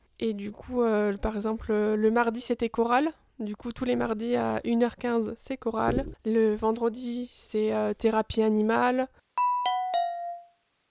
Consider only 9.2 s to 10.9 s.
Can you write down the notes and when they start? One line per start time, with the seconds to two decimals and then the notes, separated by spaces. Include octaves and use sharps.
9.38 B5
9.66 F#5
9.94 F5